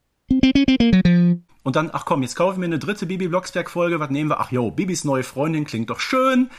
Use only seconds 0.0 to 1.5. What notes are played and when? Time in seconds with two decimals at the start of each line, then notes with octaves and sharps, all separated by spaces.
0.31 C4
0.43 C4
0.55 C#4
0.68 C4
0.80 A#3
0.93 F#3
1.05 F3